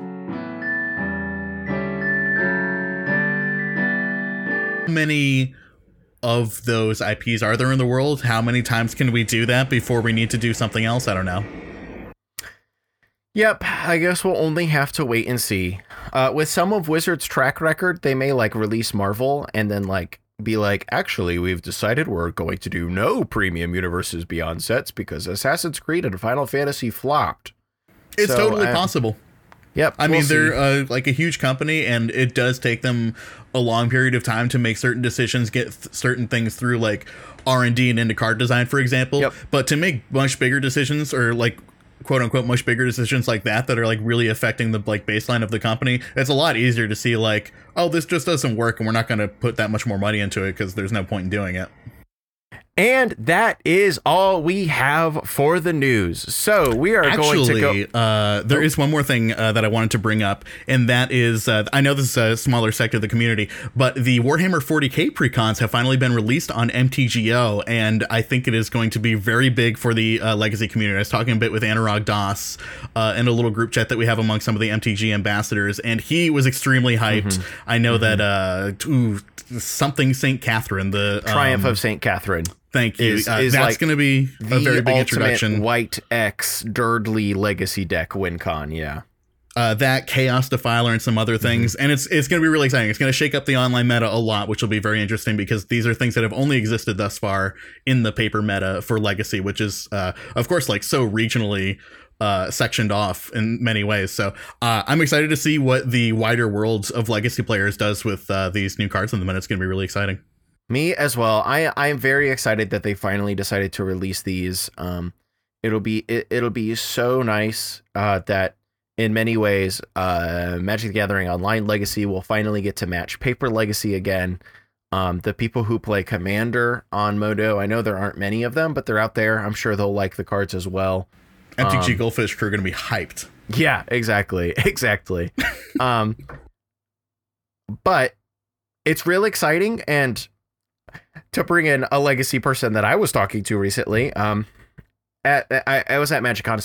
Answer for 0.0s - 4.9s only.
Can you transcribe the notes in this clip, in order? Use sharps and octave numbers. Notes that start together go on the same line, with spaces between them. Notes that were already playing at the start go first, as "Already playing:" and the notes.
Already playing: C#3 F#3 C#4 F#4 A4
A2 E3 B3 E4
A6
E2 C#3 G3
D3 G3 C#4 E4 G4 B6
A6
A6
C#3 F#3 C#4 E4 A4 G6
D3 G3 B3 D4 A6
A6
B6
E3 G3 B3 E4 A6
E3 A3 D4 G4 A6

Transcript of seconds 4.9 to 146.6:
many of those IPs are there in the world? How many times can we do that before we need to do something else? I don't know. Yep, I guess we'll only have to wait and see. Uh, with some of Wizards' track record, they may like release Marvel and then like be like, actually, we've decided we're going to do no premium universes beyond sets because Assassin's Creed and Final Fantasy flopped. It's so, totally uh, possible. Yep. I we'll mean, they're uh, like a huge company, and it does take them a long period of time to make certain decisions, get th- certain things through, like R and D and into card design, for example. Yep. But to make much bigger decisions or like quote unquote much bigger decisions like that that are like really affecting the like baseline of the company it's a lot easier to see like oh this just doesn't work and we're not going to put that much more money into it because there's no point in doing it and that is all we have for the news. So we are Actually, going to go. Uh, there oh. is one more thing uh, that I wanted to bring up, and that is uh, I know this is a smaller sector of the community, but the Warhammer 40k precons have finally been released on MTGO, and I think it is going to be very big for the uh, legacy community. I was talking a bit with Anurag Das uh, in a little group chat that we have among some of the MTG ambassadors, and he was extremely hyped. Mm-hmm. I know mm-hmm. that uh, ooh, something St. Katherine, the Triumph um, of St. Katherine. Thank you. Is, uh, is that's like going to be a very big introduction. White X Durdley Legacy deck WinCon, yeah. Uh, that Chaos Defiler and some other mm-hmm. things, mm-hmm. and it's it's going to be really exciting. It's going to shake up the online meta a lot, which will be very interesting because these are things that have only existed thus far in the paper meta for Legacy, which is, uh, of course, like so regionally uh, sectioned off in many ways. So uh, I'm excited to see what the wider worlds of legacy players does with uh, these new cards in the minute. It's going to be really exciting. Me as well. I I am very excited that they finally decided to release these. Um, it'll be it, will be so nice uh, that in many ways, uh, Magic the Gathering Online Legacy will finally get to match Paper Legacy again. Um, the people who play Commander on Modo, I know there aren't many of them, but they're out there. I'm sure they'll like the cards as well. MTG um, Goldfish crew are going to be hyped. Yeah, exactly, exactly. um, but it's real exciting, and to bring in a legacy person that I was talking to recently. Um, at I, I was at MagicCon